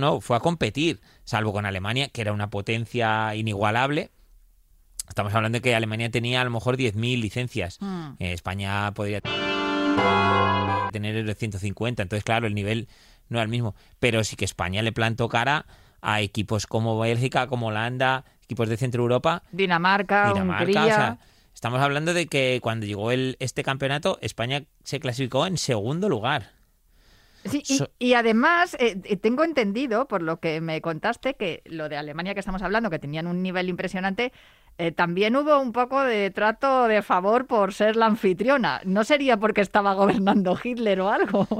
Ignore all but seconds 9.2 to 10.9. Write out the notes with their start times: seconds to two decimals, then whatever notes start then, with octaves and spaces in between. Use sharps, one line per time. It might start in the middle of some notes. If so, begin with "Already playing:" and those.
9.25 G3 A3 D4 F4
9.97 G2 F#4 G#4 B4 E5 F5 G5 C#6
10.31 C5
10.67 C5 G5 B5 D6